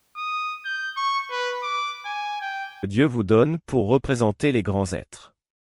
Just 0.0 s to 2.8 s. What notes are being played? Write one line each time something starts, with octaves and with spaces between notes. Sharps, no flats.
D#6
G6
C#6
B4
D6
G#5
G5